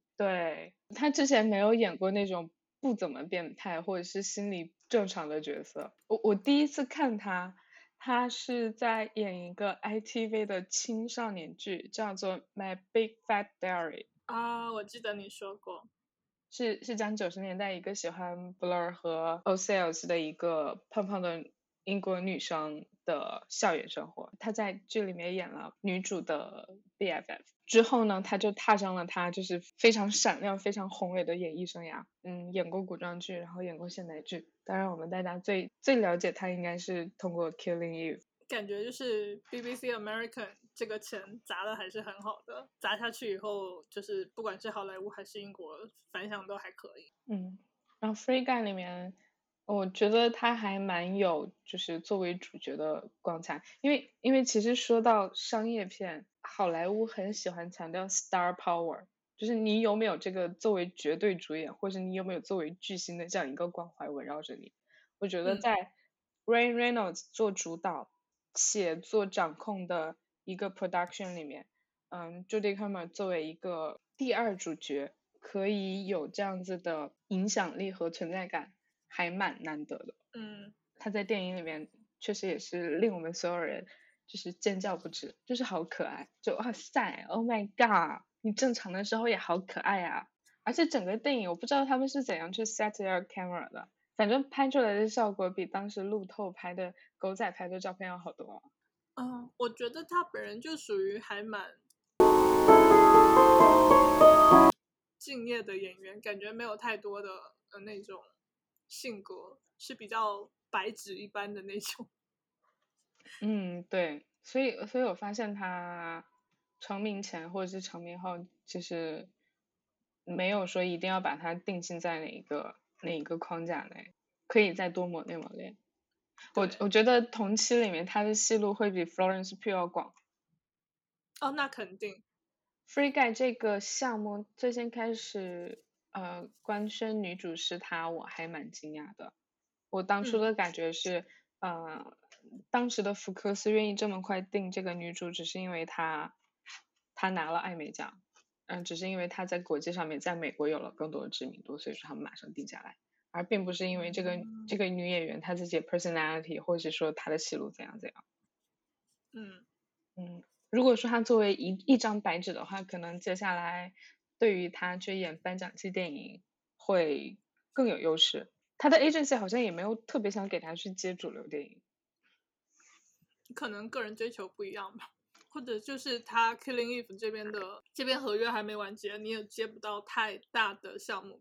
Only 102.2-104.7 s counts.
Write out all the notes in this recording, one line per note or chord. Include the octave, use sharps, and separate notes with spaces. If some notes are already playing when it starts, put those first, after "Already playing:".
Already playing: G#3 C4 D#4 F#4 A4
G#3 C#4 E4 A4
G#4
A4
C5
A3 D#4 C5
C#5
D#5
F#3 C#4 E4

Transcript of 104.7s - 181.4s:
敬业的演员，感觉没有太多的呃那种性格，是比较白纸一般的那种。嗯，对，所以所以我发现他成名前或者是成名后，其实没有说一定要把它定性在哪一个哪一个框架内，可以再多磨练磨练。我我觉得同期里面他的戏路会比 Florence Pugh 要广。哦，那肯定。Free Guy 这个项目最先开始，呃，官宣女主是她，我还蛮惊讶的。我当初的感觉是，呃，当时的福克斯愿意这么快定这个女主，只是因为她，她拿了艾美奖，嗯，只是因为她在国际上面，在美国有了更多的知名度，所以说他们马上定下来，而并不是因为这个这个女演员她自己的 personality，或者说她的戏路怎样怎样。嗯嗯。如果说她作为一一张白纸的话，可能接下来对于她去演颁奖季电影会更有优势。她的 agency 好像也没有特别想给她去接主流电影，可能个人追求不一样吧，或者就是他 Killing Eve 这边的这边合约还没完结，你也接不到太大的项目。